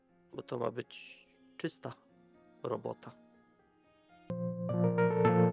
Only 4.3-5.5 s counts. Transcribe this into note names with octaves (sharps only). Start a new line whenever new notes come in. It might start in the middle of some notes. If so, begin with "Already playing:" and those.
Already playing: A#2 F3 C5
A#2 F3 D5
A#4
A#4
A4
A#2 F3 A4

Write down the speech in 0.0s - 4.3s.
bo to ma być czysta robota.